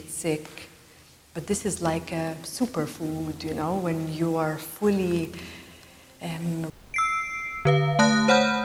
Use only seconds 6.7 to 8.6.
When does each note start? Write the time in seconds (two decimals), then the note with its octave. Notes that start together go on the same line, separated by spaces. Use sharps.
6.94 E6 C7 D7
7.65 D3 B4 F5
7.99 A3 A5 D#6 F#6 A#6
8.28 C5 C#5 F#5 B5 F6 G6